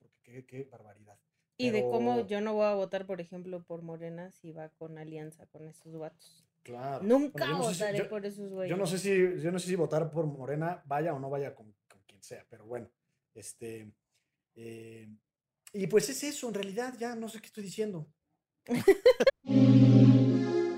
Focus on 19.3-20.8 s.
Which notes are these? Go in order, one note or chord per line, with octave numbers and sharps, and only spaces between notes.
B2 G#3 C4 C#4
F4 G#4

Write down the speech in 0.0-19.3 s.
Porque qué, qué barbaridad. Y de cómo yo no voy a votar, por ejemplo, por Morena si va con alianza con esos vatos. Claro. Nunca Bueno, no si- votaré yo- por esos güeyes. Yo no sé si, yo no sé si votar por Morena vaya o no vaya con, con quien sea, pero bueno, este. eh, y pues es eso, en realidad ya no sé qué estoy diciendo.